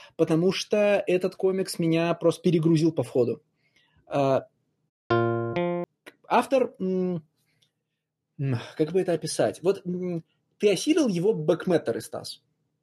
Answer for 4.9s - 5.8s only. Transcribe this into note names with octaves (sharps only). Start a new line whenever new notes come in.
A#2 F4
F3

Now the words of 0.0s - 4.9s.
потому что этот комикс меня просто перегрузил по входу. А,